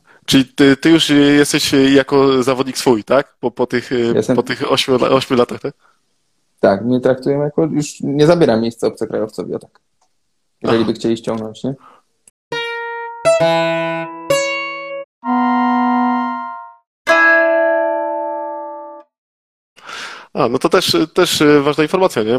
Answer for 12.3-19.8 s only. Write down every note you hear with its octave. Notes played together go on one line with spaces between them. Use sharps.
A#4
E5
E3
C#5
B3 F5 A#5 C6
D4 E4 G#5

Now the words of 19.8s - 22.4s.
A, no to też, też e, ważna informacja, nie?